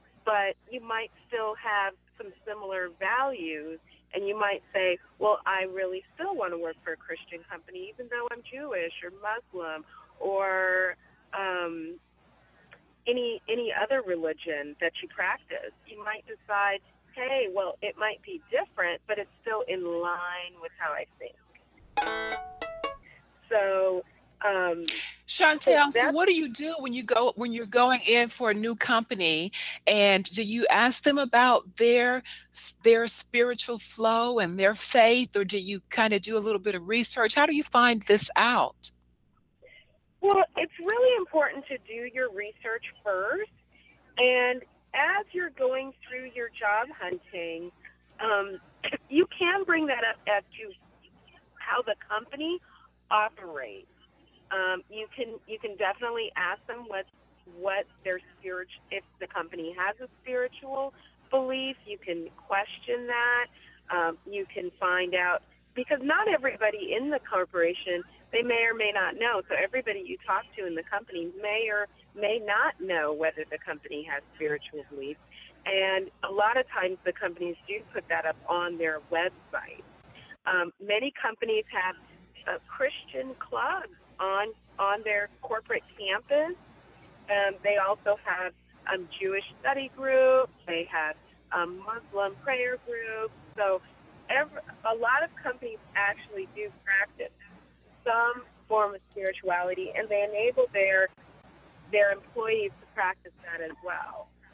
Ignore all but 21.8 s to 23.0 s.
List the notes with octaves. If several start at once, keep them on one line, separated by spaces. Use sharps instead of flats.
G#5
E3 A3 F#5
F#5
E5
C#5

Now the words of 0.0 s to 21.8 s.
but you might still have some similar values and you might say, well, I really still want to work for a Christian company, even though I'm Jewish or Muslim or um, any any other religion that you practice. You might decide, hey, well, it might be different, but it's still in line with how I think.